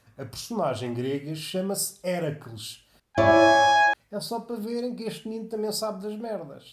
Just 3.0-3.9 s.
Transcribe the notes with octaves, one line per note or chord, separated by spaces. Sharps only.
E4 C#5 D5 G#5